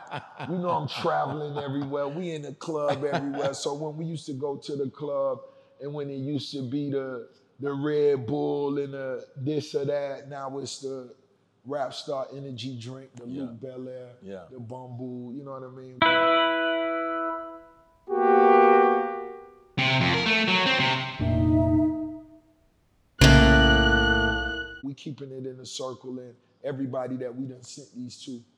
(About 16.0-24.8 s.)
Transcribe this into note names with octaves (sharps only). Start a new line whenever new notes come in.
E4 B4
A#3 B3 F#4 G4
C3
F2
A#4
A3
F#3
C4
C3
F1 A#2 D4 D#4 E5
B1 A2 C#3 A#3 F#6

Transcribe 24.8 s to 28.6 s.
We keeping it in the circle, and everybody that we done sent these to,